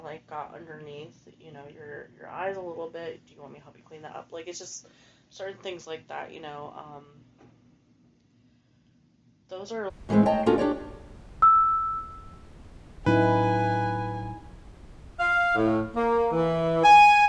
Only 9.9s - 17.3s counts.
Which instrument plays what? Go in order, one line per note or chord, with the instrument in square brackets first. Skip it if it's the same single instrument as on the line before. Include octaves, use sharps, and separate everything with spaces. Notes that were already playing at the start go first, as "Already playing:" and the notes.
[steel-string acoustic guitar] A2 E3 F#3 G#3 C4
C#5 D#5 G5 A5 A#5
A#3 C#4 D4 F4 F#4 A4
D4 G4 C#5 D5
[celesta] E6
[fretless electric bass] A2 F#3 C#4 [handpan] D#4 E4 [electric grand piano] B4 [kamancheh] G#5
[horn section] F5
A2
A#3
E3
G#5